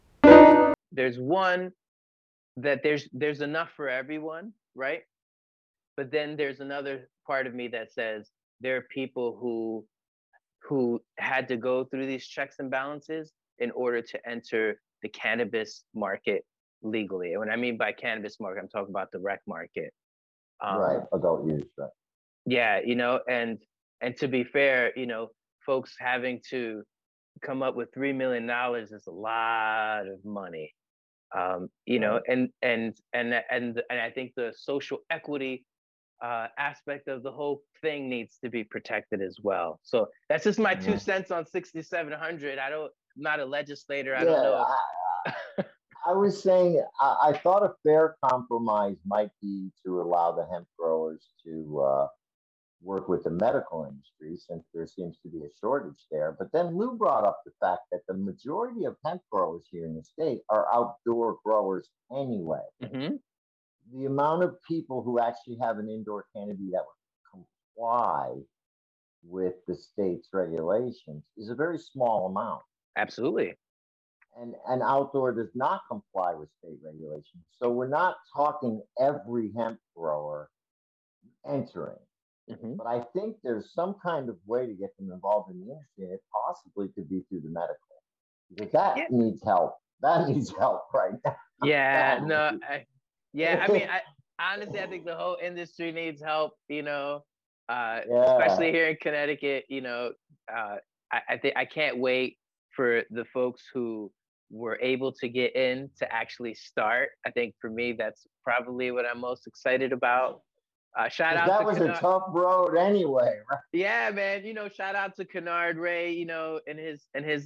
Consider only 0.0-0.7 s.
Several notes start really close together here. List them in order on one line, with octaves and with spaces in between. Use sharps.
D4 B4 D#4